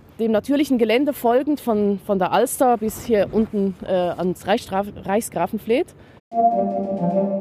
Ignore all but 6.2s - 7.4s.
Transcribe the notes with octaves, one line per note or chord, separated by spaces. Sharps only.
A#3
G3
G3
G3
F3
G3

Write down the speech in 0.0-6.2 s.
dem natürlichen Gelände folgend von, von der Alster bis hier unten äh, ans Reichsgrafenfleet